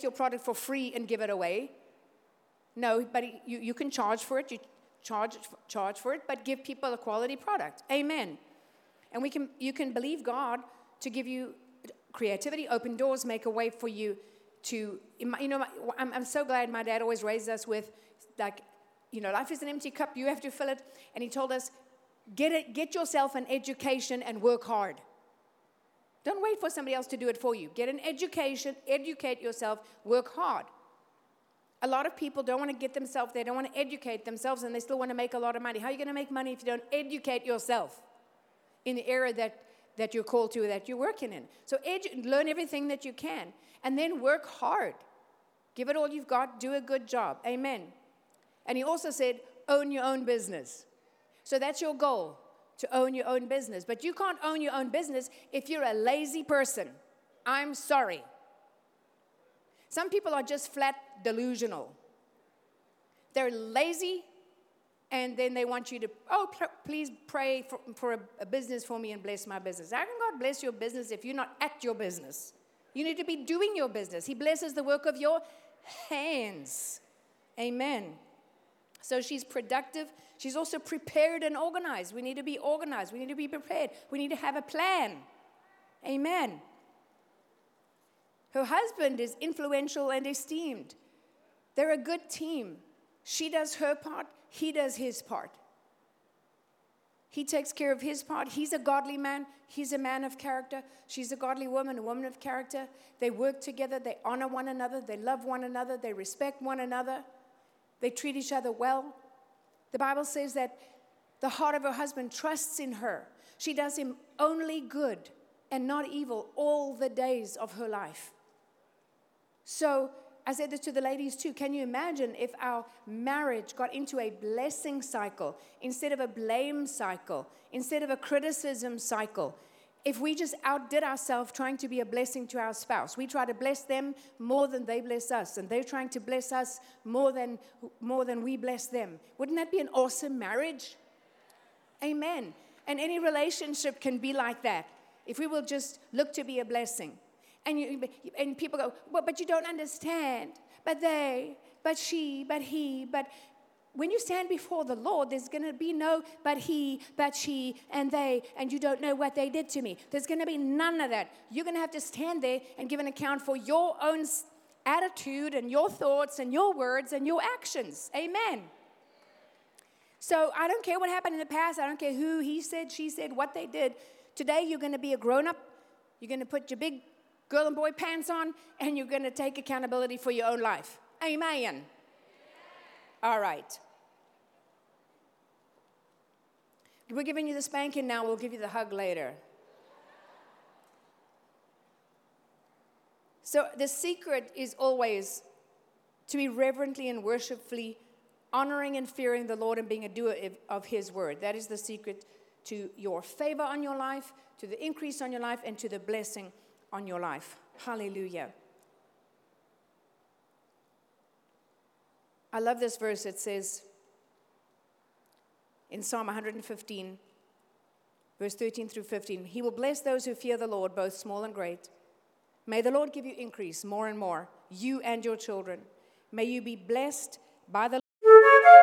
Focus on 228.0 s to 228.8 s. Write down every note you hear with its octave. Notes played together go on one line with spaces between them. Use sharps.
A4
C#5
F5